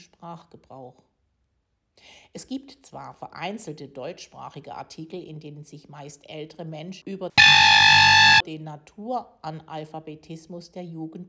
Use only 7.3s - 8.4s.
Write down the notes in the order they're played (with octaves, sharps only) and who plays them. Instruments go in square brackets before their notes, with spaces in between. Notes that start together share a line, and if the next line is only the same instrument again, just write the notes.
[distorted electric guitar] G#5 A5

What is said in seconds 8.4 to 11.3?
den Naturanalphabetismus der Jugend